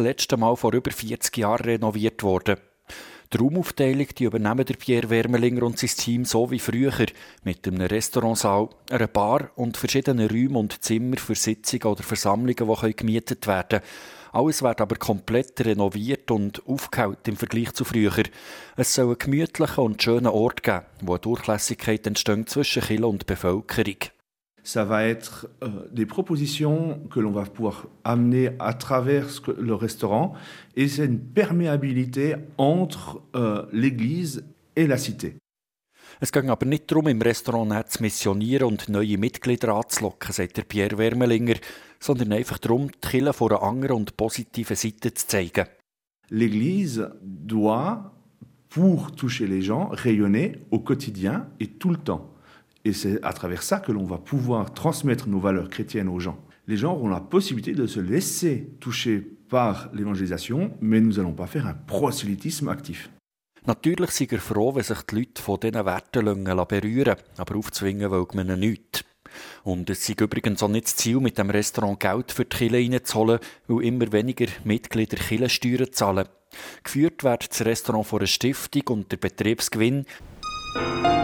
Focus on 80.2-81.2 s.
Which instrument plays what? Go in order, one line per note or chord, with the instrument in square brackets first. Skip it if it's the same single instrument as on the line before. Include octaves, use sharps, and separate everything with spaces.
[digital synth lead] D#6
[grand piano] E2 C3 [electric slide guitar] F4 A4 B4
[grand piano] E2 A#2 D3 [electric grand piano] F5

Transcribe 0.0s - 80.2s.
letzte Mal vor über 40 Jahren renoviert worden. Die Raumaufteilung die übernehmen der Pierre Wermelinger und sein Team so wie früher, mit einem Restaurantsaal, einer Bar und verschiedenen Räumen und Zimmern für Sitzungen oder Versammlungen, die gemietet werden können. Alles wird aber komplett renoviert und aufgehaut im Vergleich zu früher. Es soll einen gemütlichen und schönen Ort geben, wo eine Durchlässigkeit entsteht zwischen Kirche und Bevölkerung. ça va être euh, des propositions que l'on va pouvoir amener à travers le restaurant et c'est une perméabilité entre euh, l'église et la cité. Es ging aber nicht darum, im Restaurant zu missionieren und neue Mitglieder anzulocken, sagt der Pierre Wermelinger, sondern einfach darum, die Kirche von einer anderen und positiven Seite zu zeigen. L'Église doit, pour toucher les gens, rayonner au quotidien et tout le temps. Et c'est à travers ça que l'on va pouvoir transmettre nos valeurs chrétiennes aux gens. Les gens auront la possibilité de se laisser toucher par l'évangélisation, mais nous n'allons pas faire un prosélytisme actif. Natürlich sind er froh, wenn sich die Leute von diesen Werten berühren aber aufzwingen will man ihnen nichts. Und es ist übrigens auch nicht das Ziel, mit dem Restaurant Geld für die Kirche reinzuholen, weil immer weniger Mitglieder Kirchensteuern zahlen. Geführt wird das Restaurant von einer Stiftung und der Betriebsgewinn,